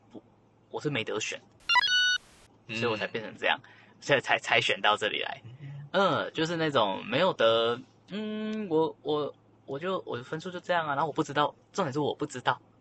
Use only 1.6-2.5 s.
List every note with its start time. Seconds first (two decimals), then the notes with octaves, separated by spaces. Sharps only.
1.69 F6
1.75 B5
1.81 G#6
1.87 F#6